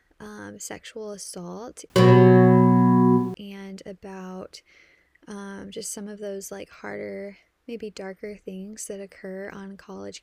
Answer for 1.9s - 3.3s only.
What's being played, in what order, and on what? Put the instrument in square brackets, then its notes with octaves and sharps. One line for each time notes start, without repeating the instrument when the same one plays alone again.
[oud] B2 F#3